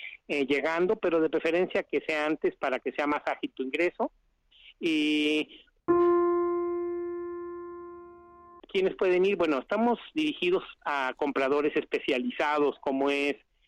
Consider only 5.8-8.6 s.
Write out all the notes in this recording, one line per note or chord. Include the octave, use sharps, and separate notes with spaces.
F4